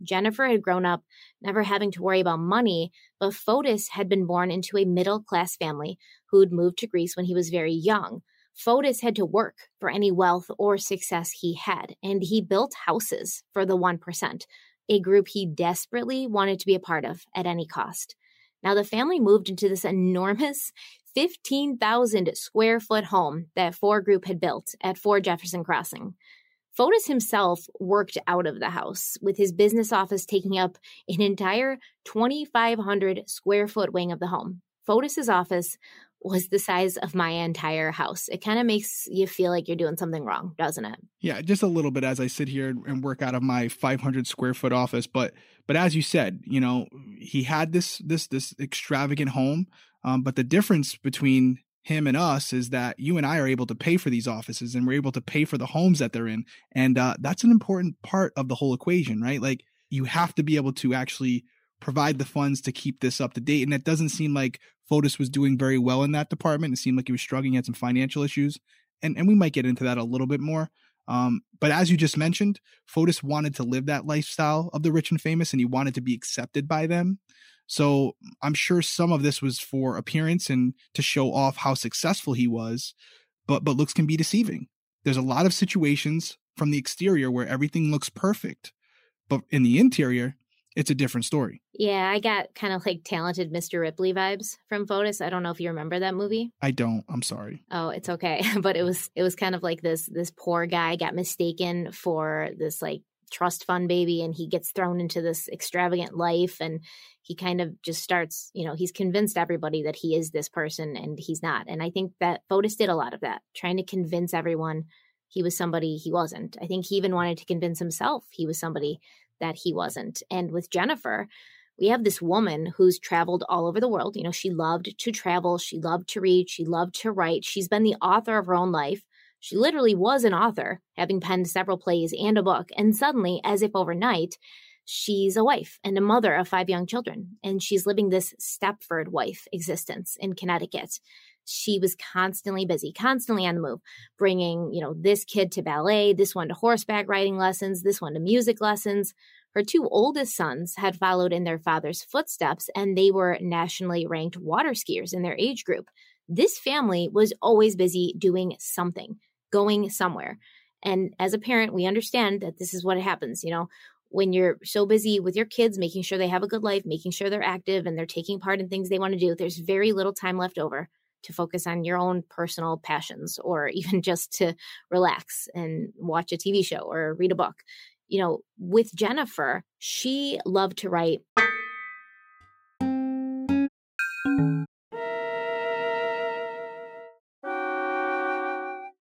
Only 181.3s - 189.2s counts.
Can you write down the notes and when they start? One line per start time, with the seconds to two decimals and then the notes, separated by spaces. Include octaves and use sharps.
181.37 D#6 G6 A6 B6 C#7
182.81 C4
183.49 C#4
183.99 F6 G6 D#7
184.25 C#4
184.38 D#3
184.95 A#4 E5
187.44 C#4 D#4 F#4 G4 F#5 G5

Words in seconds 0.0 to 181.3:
Jennifer had grown up never having to worry about money, but Fotis had been born into a middle class family who'd moved to Greece when he was very young. Fotis had to work for any wealth or success he had, and he built houses for the 1%, a group he desperately wanted to be a part of at any cost. Now, the family moved into this enormous 15,000 square foot home that Fore Group had built at 4 Jefferson Crossing. Fotis himself worked out of the house, with his business office taking up an entire 2,500 square foot wing of the home. Fotis's office was the size of my entire house. It kind of makes you feel like you're doing something wrong, doesn't it? Yeah, just a little bit as I sit here and work out of my 500 square foot office. But but as you said, you know, he had this this this extravagant home. Um, but the difference between him and us is that you and I are able to pay for these offices and we're able to pay for the homes that they're in. And uh, that's an important part of the whole equation, right? Like you have to be able to actually provide the funds to keep this up to date. And it doesn't seem like Fotis was doing very well in that department. It seemed like he was struggling, had some financial issues. And, and we might get into that a little bit more. Um, but as you just mentioned, Fotis wanted to live that lifestyle of the rich and famous and he wanted to be accepted by them. So I'm sure some of this was for appearance and to show off how successful he was, but, but looks can be deceiving. There's a lot of situations from the exterior where everything looks perfect, but in the interior, it's a different story. Yeah, I got kind of like talented Mr. Ripley vibes from Fotis. I don't know if you remember that movie. I don't. I'm sorry. Oh, it's okay. but it was it was kind of like this this poor guy got mistaken for this like trust fund baby and he gets thrown into this extravagant life and he kind of just starts, you know, he's convinced everybody that he is this person and he's not. And I think that Fotis did a lot of that, trying to convince everyone he was somebody he wasn't. I think he even wanted to convince himself he was somebody that he wasn't. And with Jennifer, we have this woman who's traveled all over the world. You know, she loved to travel, she loved to read, she loved to write. She's been the author of her own life. She literally was an author, having penned several plays and a book. And suddenly, as if overnight, she's a wife and a mother of five young children. And she's living this Stepford wife existence in Connecticut she was constantly busy, constantly on the move, bringing, you know, this kid to ballet, this one to horseback riding lessons, this one to music lessons. Her two oldest sons had followed in their father's footsteps and they were nationally ranked water skiers in their age group. This family was always busy doing something, going somewhere. And as a parent, we understand that this is what happens. You know, when you're so busy with your kids, making sure they have a good life, making sure they're active and they're taking part in things they want to do, there's very little time left over to focus on your own personal passions or even just to relax and watch a TV show or read a book. You know, with Jennifer, she loved to write.